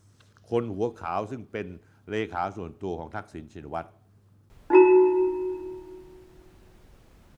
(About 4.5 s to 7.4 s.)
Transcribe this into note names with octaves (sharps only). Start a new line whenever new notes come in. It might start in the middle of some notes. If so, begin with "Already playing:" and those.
D#4 E4 F#4 A#5